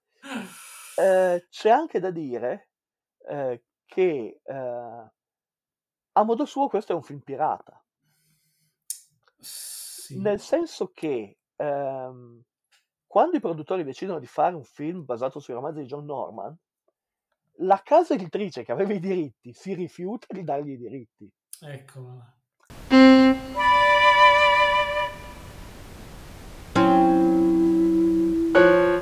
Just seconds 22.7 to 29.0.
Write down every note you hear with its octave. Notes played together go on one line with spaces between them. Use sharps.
C4
D5 B5
F#3 C4 C#4 E4
F3 C#5 F#6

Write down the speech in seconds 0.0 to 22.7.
Eh, c'è anche da dire eh, che eh, a modo suo questo è un film pirata, Sì. nel senso che ehm, quando i produttori decidono di fare un film basato sui romanzi di John Norman, la casa editrice che aveva i diritti si rifiuta di dargli i diritti Ecco.